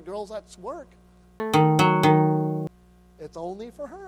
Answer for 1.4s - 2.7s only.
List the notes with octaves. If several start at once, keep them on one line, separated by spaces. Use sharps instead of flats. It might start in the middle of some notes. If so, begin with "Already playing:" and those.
Already playing: A3
D#3
F#3
D#3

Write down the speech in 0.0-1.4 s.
girls at work.